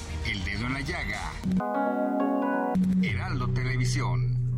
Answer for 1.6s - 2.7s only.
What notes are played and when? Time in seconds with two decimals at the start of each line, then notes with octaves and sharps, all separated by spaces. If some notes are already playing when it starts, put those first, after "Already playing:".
Already playing: G#3 B3
1.74 C#4
1.86 B2
2.20 C#3 C#5
2.42 B4
2.53 F#3